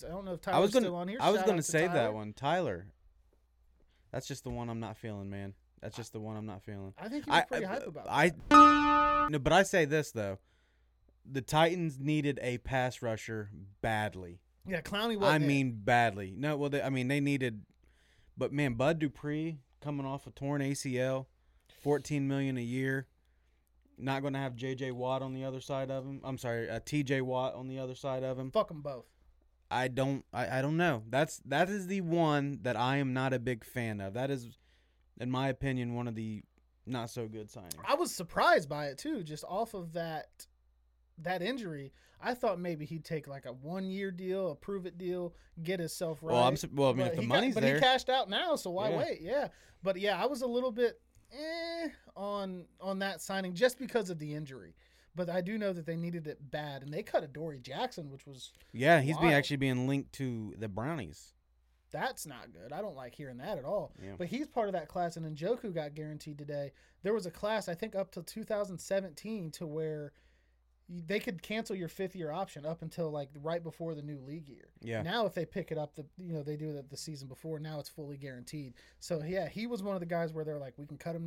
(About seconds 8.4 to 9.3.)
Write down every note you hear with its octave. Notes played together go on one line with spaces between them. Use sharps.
D4 D#6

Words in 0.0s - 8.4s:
I don't know if Tyler's I was gonna. still on here. I was gonna say Tyler. that one, Tyler. That's just the one I'm not feeling, man. That's just the one I'm not feeling. I think was pretty hype about I that.